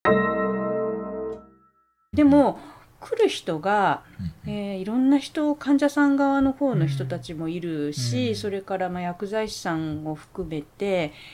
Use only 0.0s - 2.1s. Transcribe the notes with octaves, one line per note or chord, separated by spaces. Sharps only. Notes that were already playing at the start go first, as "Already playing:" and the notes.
C2 A3 D#5 C6 E6 A#6